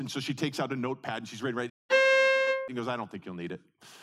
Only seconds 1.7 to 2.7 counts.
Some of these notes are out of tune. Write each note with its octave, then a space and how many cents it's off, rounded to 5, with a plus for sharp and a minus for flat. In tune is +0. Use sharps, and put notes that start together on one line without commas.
C5 +30